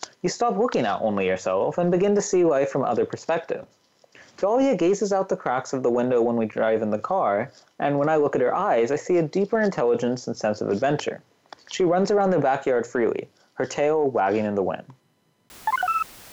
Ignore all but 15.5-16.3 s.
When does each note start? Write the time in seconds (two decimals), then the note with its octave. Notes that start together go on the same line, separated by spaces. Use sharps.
15.67 A5
15.72 C6
15.78 F#6
15.83 F#5
15.88 E6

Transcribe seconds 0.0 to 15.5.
You stop looking at only yourself and begin to see life from other perspectives. Dahlia gazes out the cracks of the window when we drive in the car, and when I look at her eyes, I see a deeper intelligence and sense of adventure. She runs around the backyard freely, her tail wagging in the wind.